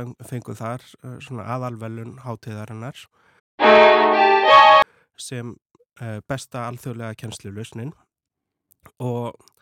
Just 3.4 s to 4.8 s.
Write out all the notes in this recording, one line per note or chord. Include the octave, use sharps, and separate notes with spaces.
A3 D#4 F#4 G#4
G4 A5
C#5 D#5 G#5 A5 C#6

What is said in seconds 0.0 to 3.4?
fengum þar uh, svona aðalvelun hátíðarinnar